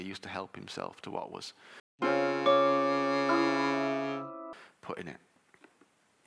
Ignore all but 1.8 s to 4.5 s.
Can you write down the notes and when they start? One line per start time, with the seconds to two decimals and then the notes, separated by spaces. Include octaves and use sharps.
2.02 C#3 C4 C#4 F4
2.46 C#5 D6
3.29 E4 D#6 F6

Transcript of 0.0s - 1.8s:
He used to help himself to what was